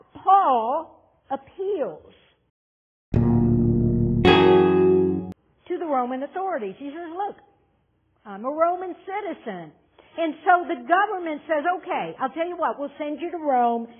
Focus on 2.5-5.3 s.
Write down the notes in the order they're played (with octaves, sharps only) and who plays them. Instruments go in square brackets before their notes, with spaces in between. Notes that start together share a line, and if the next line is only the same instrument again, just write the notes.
[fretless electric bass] D1 A#2
[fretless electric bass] F#2 E3 F#3 [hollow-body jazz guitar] F#4 G#4